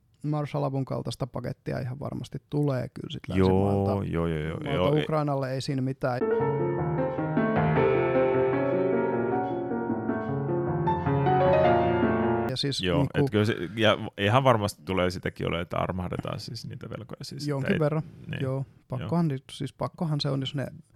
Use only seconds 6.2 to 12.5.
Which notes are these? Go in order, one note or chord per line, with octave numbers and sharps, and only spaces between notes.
A3 A4
A#4
C#3 A4
F3
D#2
C4
D#3
A3
D#2
C3 A4
F3
C4
C3
C#4
F#3
A#3
A#2
C#4 F#5
F3
A#3
A2
A3
C#3
F3
D#2
F2 A5
C#3
F#3 F#5
F2 C#5
D#5
A#2 F5
F3
A3
A#2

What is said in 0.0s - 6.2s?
Marshall-avun kaltaista pakettia ihan varmasti tulee kyllä sitten joo, joo, joo, joo, joo. Ukrainalle ei siinä mitään.